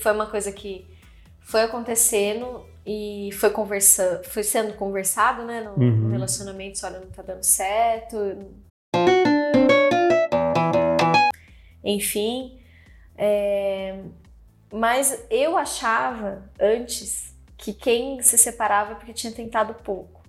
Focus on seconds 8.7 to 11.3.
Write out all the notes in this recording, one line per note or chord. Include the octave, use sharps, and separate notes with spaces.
F3
F#4
D4
C4
C#5
F4
E5
E2
E3
E2
E3
G#5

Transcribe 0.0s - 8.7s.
Foi uma coisa que foi acontecendo e foi conversa, foi sendo conversado, né, no, uhum. no relacionamento, olha, não tá dando certo,